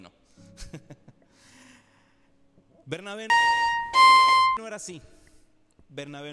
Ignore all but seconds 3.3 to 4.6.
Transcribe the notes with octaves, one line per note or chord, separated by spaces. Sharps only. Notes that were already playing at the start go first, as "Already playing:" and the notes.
Already playing: A#5
C6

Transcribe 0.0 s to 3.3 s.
no. Bernabé